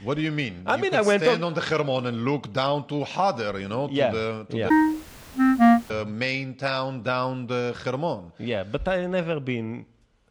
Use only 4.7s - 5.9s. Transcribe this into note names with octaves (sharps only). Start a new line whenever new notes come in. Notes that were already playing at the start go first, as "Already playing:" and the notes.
Already playing: D#4
C4
A#3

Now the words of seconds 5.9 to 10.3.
the main town down the Hermon. Yeah, but I never been